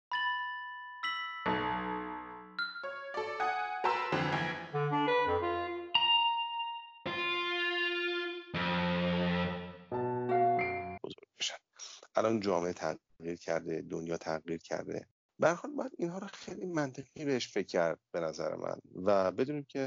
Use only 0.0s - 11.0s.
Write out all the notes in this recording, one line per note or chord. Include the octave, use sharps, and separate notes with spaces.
B5 A6 F#7
E6 B6 F#7
B1
F6
C#5
A4 D5
F#5 G#5 D#6
A#4 B4 A5 C6 E6
F2 D3 E3 C4
A#1 E3 G#5 G#6
D3
D4
B4
F2
F4
A#5
F4
F2
B2 A5
F#4 F5
F#2 C7 D7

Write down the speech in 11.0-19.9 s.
بزرگ بشن. الان جامعه تغییر کرده دنیا تغییر کرده. برخواد باید اینها رو خیلی منطقی بهش فکر کرد به نظر من و بدونیم که